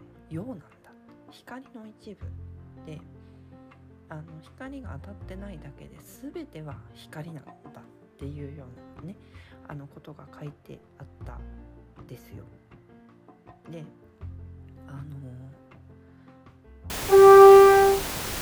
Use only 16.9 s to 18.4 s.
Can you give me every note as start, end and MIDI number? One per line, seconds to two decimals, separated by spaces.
17.10 17.94 67